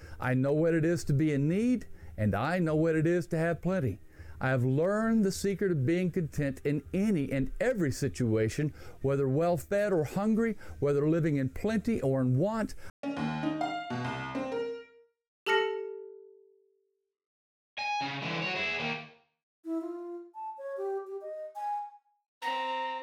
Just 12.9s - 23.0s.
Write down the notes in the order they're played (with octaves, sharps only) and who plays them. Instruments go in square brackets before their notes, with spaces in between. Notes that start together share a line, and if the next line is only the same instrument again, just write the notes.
[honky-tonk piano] C#4
D#2
D#4
F5
B2
C2
C4
A#4
[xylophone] G4 A4 A5 F6 A#6 C#7
[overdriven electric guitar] G#5
C#3
D3 E3
F#4 C#5
E4 G#4
D#3 A#3
[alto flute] E4
F4
A5
C#5
G4
G4
D#5
G#5
[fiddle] C4 [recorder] A#5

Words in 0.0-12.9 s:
I know what it is to be in need and I know what it is to have plenty. I have learned the secret of being content in any and every situation, whether well fed or hungry, whether living in plenty or in want.